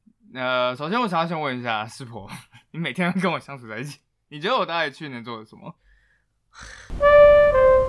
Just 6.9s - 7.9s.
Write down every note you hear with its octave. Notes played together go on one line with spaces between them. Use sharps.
D5
C5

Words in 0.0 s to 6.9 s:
呃，首先我想要先问一下师婆，你每天跟我相处在一起，你觉得我大概去年做了什么？